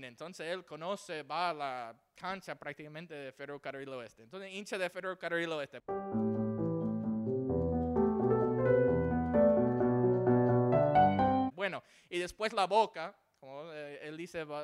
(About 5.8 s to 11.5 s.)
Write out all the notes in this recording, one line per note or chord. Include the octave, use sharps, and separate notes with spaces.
G3 G4
A2
A2
E3
A2
A2
C3
E2
B3
A3 G4
B2 G4
A4
B2
C5
C3 B4
E2
B3
A3 D5
B2
B2
F#3
B2
B2
D3 E5
G2 F#5
C4 G5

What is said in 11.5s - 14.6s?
Bueno, y después la boca, como eh, él dice,